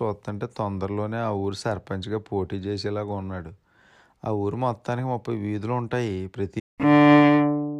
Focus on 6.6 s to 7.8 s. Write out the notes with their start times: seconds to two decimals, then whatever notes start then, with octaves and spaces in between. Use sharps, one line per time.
6.82 D3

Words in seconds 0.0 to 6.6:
చూస్తుంటే తొందరలోనే ఆ ఊరు సర్పంచ్గా పోటీ చేసేలాగా ఉన్నాడు. ఆ ఊరు మొత్తానికి ముప్పై వీధులు ఉంటాయి. ప్రతి